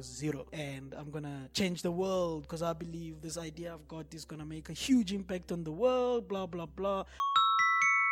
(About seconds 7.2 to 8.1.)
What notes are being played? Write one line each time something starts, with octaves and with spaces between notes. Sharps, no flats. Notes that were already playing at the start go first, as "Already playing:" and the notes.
Already playing: C#6
E6
B6
C#7